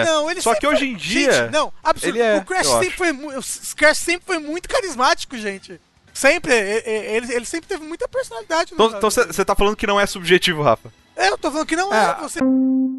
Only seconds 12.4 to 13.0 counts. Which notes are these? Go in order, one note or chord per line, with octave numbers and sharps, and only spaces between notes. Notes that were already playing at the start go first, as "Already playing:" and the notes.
C4